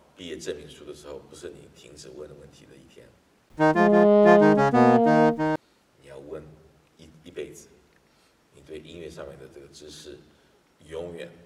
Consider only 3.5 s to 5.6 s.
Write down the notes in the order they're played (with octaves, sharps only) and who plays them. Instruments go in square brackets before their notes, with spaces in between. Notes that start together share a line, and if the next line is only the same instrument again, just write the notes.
[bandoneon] D#3 D#4
[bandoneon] F3 F4 [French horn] G#3
[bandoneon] F3 F4
F3 F4
D#3 D#4
C#3 C#4
[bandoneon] B2 B3 [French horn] A#3
[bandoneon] D#3 D#4
D#3 D#4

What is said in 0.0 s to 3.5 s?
毕业证明书的时候，不是你停止问的问题的一天，